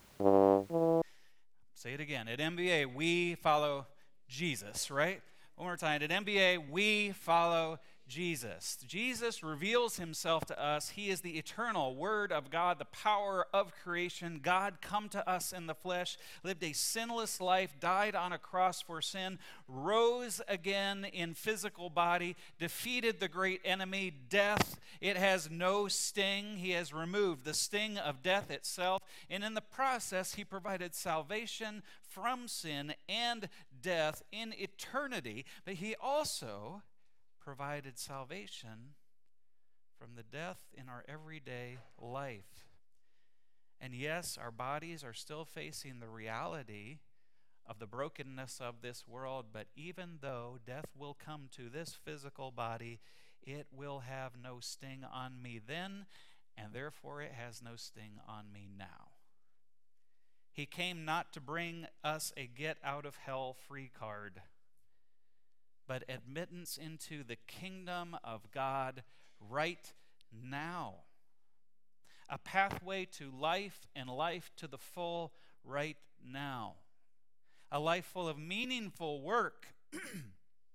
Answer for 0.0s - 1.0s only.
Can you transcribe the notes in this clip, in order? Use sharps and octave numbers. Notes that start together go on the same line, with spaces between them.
G2
E3